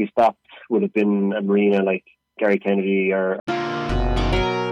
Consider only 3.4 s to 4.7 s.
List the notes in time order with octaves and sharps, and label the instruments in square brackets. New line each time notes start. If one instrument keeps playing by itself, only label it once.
[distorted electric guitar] D3 A#3 [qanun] F4
[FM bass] F#1 [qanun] B2
[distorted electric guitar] D#3 F4 [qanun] B3 C#6 D6
[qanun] F#3 G#5 [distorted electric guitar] A#4